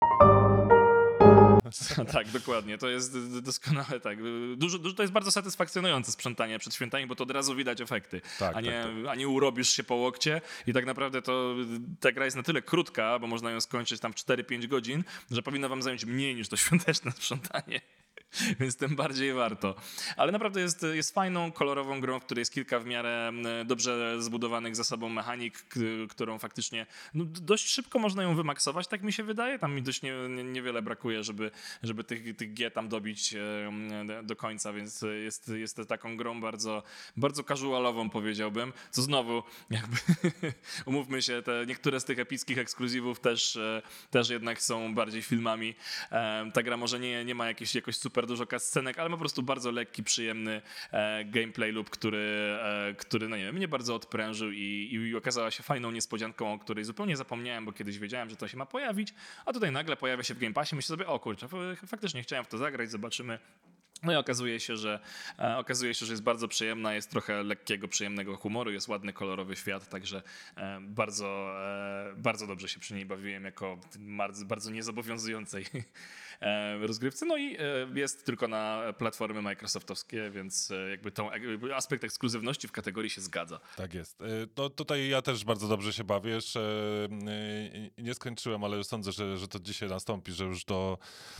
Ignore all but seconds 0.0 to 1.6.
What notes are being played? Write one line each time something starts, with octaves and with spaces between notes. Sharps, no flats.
A#5
C6
G#1 G#2 G3 D5 D6
A#4 A#5
G#1 G#2 G3 G#4 G#5
G#4 G#5